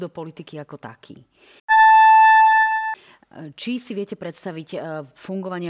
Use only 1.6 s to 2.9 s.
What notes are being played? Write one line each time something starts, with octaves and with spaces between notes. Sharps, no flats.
A5